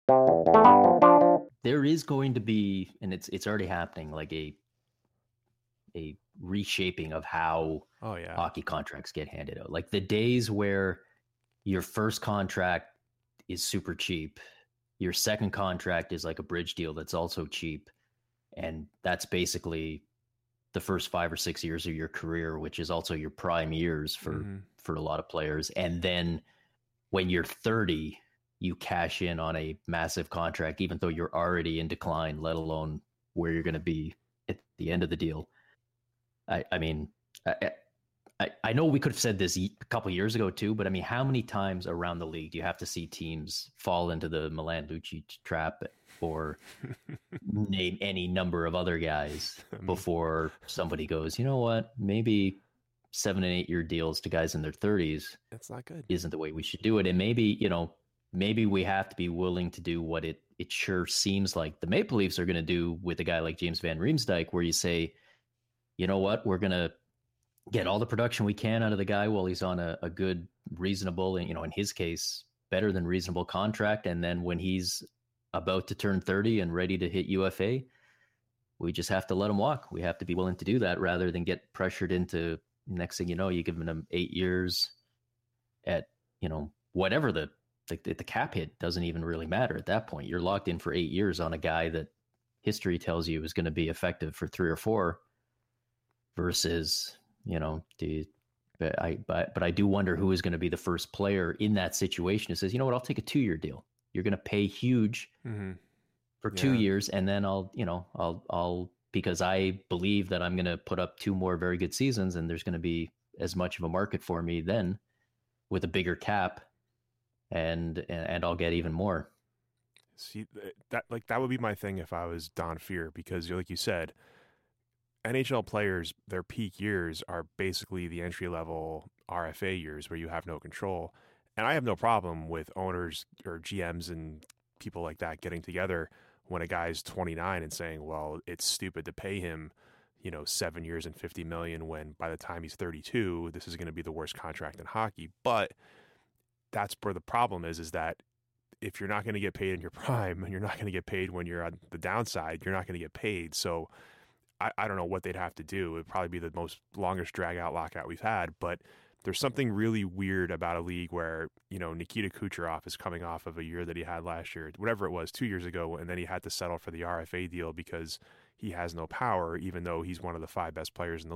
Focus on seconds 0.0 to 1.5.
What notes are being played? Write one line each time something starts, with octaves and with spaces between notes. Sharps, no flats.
C3
E2
E2
A3
G2 B3
F3
F3 D4
F3